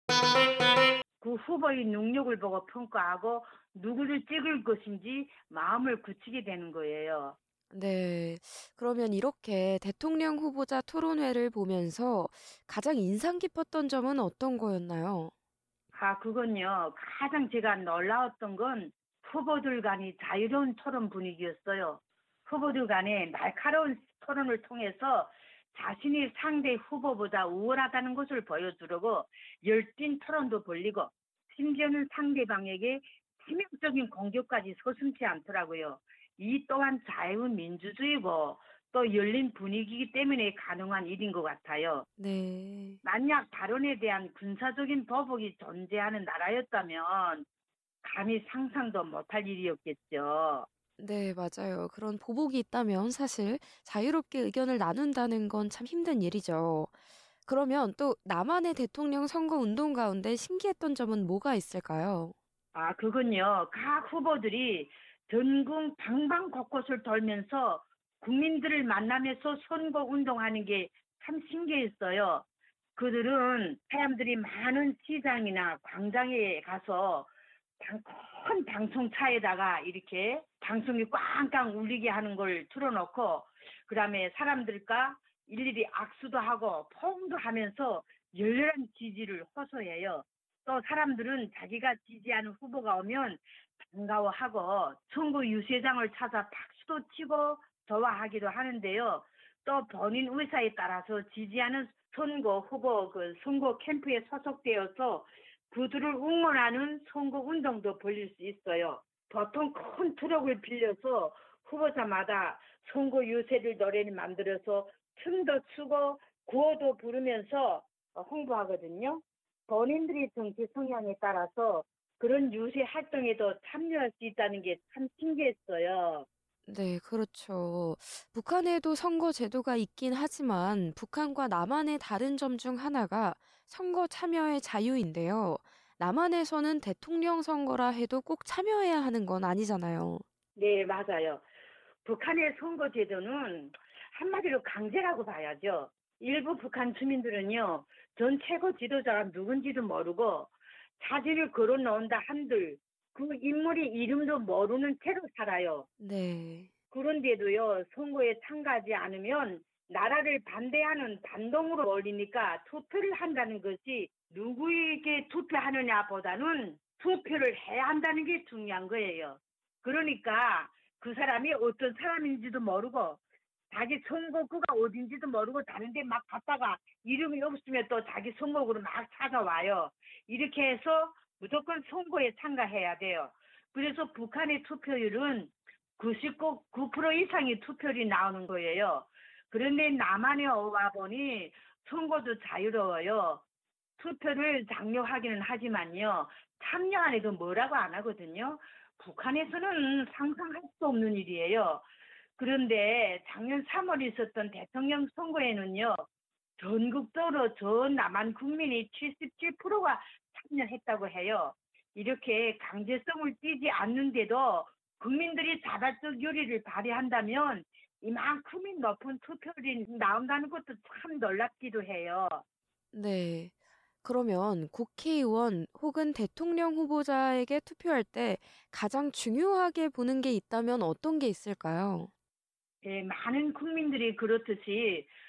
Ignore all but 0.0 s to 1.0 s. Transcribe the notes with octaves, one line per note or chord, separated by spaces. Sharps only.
B3
B3
C4
B3
C4